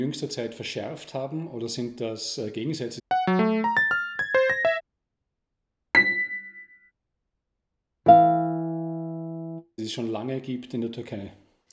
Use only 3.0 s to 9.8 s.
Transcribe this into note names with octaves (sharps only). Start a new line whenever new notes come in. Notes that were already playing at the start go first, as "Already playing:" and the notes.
F#5
F#3
A3
A#5
A6
F6
G#6
C5
A#6
E5
B6
E3 F5